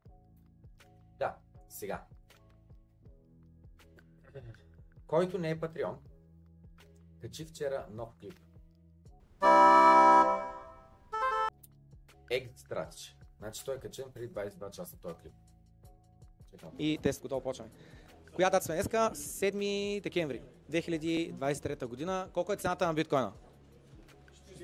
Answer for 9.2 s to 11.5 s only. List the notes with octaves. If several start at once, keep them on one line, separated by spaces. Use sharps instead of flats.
G3 C4 E4 D5
A4
C5
A4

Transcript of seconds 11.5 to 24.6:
Exit Strategy. Значи той е качен преди 22 часа този клип. Чекам. И тест, готово почваме. Коя дата сме днеска? 7 декември 2023 година. Колко е цената на биткоина?